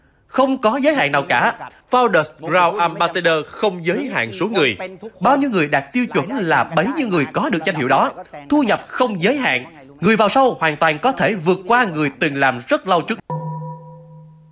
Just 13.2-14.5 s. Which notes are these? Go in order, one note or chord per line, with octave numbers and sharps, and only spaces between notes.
D#3